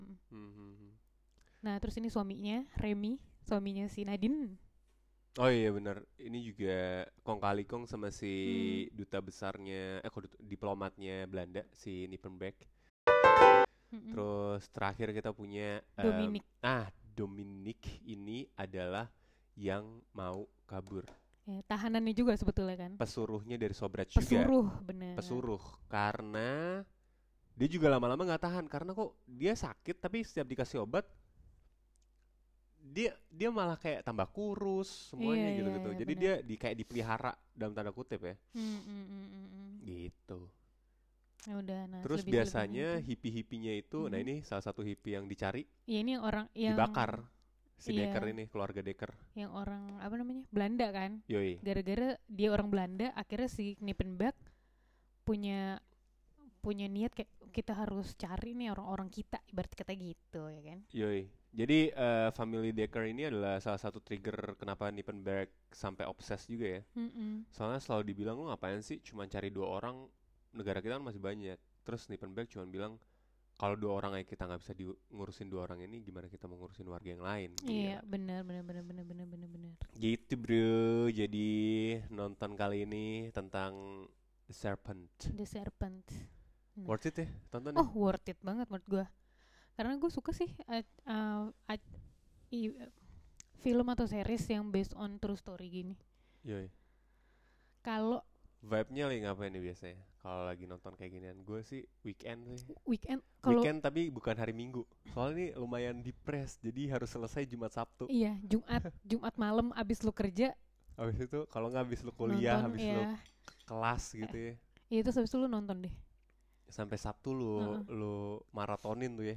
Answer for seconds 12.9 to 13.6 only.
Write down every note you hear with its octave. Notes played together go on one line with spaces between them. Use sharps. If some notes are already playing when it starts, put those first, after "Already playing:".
B4 D5
A4 C5
A4
G4 B4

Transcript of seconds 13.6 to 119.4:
Mm-mm. Terus terakhir kita punya em, Dominic. ah, Dominic ini adalah yang mau kabur. Ya, tahanannya juga sebetulnya kan. Pesuruhnya dari Sobrach juga. Pesuruh bener. Pesuruh karena dia juga lama-lama nggak tahan karena kok dia sakit tapi setiap dikasih obat dia dia malah kayak tambah kurus semuanya Iya, gitu-gitu. iya, iya, Jadi benar. dia di kayak dipelihara dalam tanda kutip ya. Hmm, hmm, hmm, hmm, hmm. Gitu. Ya udah, nah Terus selebih-selebihnya biasanya hippie-hippinya itu, nah ini salah satu hippie yang dicari, Iya ini yang orang yang dibakar. Si Iya. Decker ini, keluarga Decker. yang orang apa namanya Belanda kan. Yoi. Gara-gara dia orang Belanda, akhirnya si Knippenberg punya punya niat kayak kita harus cari nih orang-orang kita ibarat kata gitu ya kan. Yoi. Jadi eh, family Decker ini adalah salah satu trigger kenapa Nippenberg sampai obses juga ya. Mm-mm. Soalnya selalu dibilang lu ngapain sih cuma cari dua orang, negara kita kan masih banyak. Terus Nippenberg cuma bilang kalau dua orang aja kita nggak bisa di- ngurusin dua orang ini, gimana kita mau ngurusin warga yang lain? Iya, Gila. benar benar benar benar benar benar benar. Gitu bro, jadi nonton kali ini tentang The Serpent. The Serpent. Nah. Worth it ya, tonton Oh, ya. worth it banget menurut gua. Karena gue suka sih uh, uh, uh, i- uh, film atau series yang based on true story gini. Yoi. Kalau Vibe-nya lagi ngapain nih biasanya? Kalau lagi nonton kayak ginian, gue sih weekend sih. weekend kalau Weekend tapi bukan hari Minggu. Soalnya ini lumayan depres, jadi harus selesai Jumat Sabtu. iya Jumat Jumat malam abis lu kerja Habis itu kalau nggak habis lu kuliah, nonton habis ya. lu kelas gitu ya. Iya itu habis itu lu nonton deh. Sampai Sabtu lu lu maratonin tuh ya.